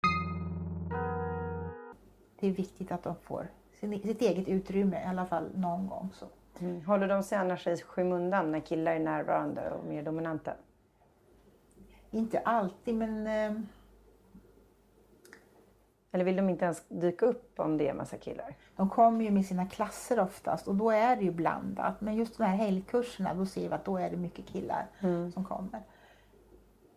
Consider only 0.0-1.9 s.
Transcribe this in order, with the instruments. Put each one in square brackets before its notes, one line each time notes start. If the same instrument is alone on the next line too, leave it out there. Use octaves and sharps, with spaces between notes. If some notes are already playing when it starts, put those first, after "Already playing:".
[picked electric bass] F2 E3 F#3 [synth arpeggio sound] D#6 C7
[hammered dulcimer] B3 G#4 A#4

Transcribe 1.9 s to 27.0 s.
det är viktigt att de får sin, sitt eget utrymme i alla fall någon gång. Så. Mm. Håller de sig annars i skymundan när killar är närvarande och mer dominanta? Inte alltid men... Eh... Eller vill de inte ens dyka upp om det är massa killar? De kommer ju med sina klasser oftast och då är det ju blandat. Men just de här helgkurserna då ser vi att då är det mycket killar mm. som kommer.